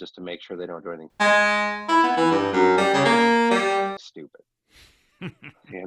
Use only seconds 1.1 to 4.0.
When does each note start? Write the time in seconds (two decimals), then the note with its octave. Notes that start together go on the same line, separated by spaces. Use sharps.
1.20 G#3
1.89 E4
2.04 B3
2.17 E3
2.32 G2
2.53 F#2
2.78 G3
2.94 C#3
3.06 A#3
3.51 G3